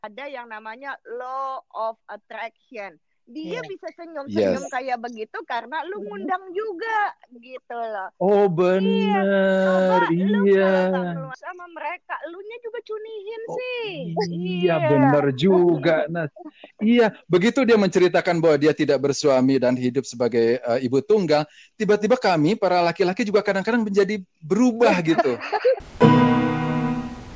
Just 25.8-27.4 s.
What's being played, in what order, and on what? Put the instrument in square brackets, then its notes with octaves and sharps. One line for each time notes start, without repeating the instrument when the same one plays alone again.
[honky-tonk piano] B2 D#3 A#3 B4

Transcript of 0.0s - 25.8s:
Ada yang namanya law of attraction. Dia bisa senyum-senyum Yes. kayak begitu karena lu ngundang juga gitu loh. Oh Coba benar, lu iya. kalau nggak keluar sama mereka, lu nya juga cunihin sih. Iya benar juga Nas. Iya, begitu dia menceritakan bahwa dia tidak bersuami dan hidup sebagai eh, ibu tunggal, tiba-tiba kami para laki-laki juga kadang-kadang menjadi berubah gitu.